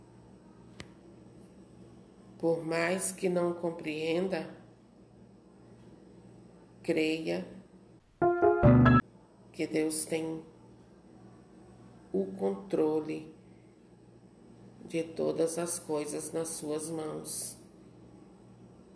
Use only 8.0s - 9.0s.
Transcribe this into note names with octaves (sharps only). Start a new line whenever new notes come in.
F4
F4 G#4
D2 B2 B3 D4
E6 G#6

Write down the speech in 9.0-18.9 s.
que Deus tem o controle de todas as coisas nas suas mãos.